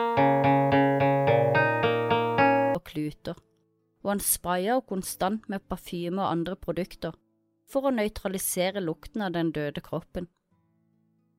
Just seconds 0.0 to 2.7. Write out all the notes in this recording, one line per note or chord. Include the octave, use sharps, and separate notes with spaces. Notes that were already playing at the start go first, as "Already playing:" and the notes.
Already playing: A#3
C#3
C#3
C#3
C#3
A#2
D#4
A#3
A#3
C#4